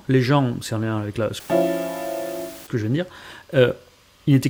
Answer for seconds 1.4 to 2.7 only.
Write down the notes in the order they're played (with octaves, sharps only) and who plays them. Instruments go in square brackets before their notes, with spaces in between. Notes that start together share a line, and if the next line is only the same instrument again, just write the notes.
[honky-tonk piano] F3 C#4 E4